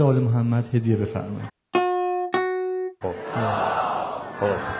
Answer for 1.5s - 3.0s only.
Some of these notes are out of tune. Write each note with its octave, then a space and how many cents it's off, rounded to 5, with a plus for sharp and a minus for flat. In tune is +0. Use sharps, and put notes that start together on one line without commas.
F#4 -45
F#4 +0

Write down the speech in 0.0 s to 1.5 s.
آل محمد هدیه بفرمایید.